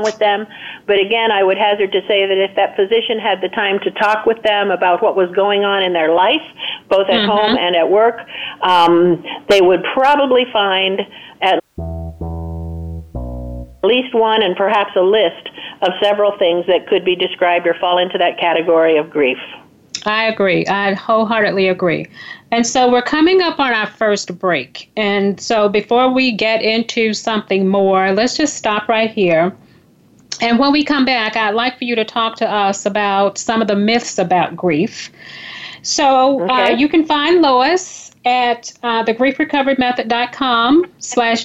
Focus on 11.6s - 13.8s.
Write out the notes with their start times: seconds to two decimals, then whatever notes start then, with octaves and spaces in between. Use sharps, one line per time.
11.78 E2
12.21 E2
13.15 B1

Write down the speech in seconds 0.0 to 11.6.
with them. But again, I would hazard to say that if that physician had the time to talk with them about what was going on in their life, both at mm-hmm. home and at work, um, they would probably find at